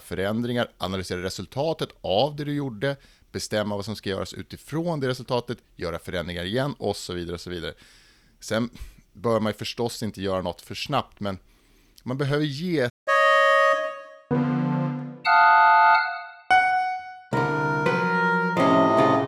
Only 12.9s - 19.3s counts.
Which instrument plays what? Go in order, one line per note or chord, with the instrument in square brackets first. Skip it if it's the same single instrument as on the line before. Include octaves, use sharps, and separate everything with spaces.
[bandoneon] C#5 D#5
[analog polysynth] D3 F3 [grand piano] B3
[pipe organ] F5 F#5 A5 D#6 F6 F#6
[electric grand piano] F#5
[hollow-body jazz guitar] C2 D3 [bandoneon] A#4
[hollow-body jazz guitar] F3 F#3 B4
[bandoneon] A2 C3 D#5 [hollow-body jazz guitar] F3 C#4
[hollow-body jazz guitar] C2 C#3 F4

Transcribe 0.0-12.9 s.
förändringar, analysera resultatet av det du gjorde, bestämma vad som ska göras utifrån det resultatet, göra förändringar igen och så vidare. och så vidare. Sen bör man förstås inte göra något för snabbt, men man behöver ge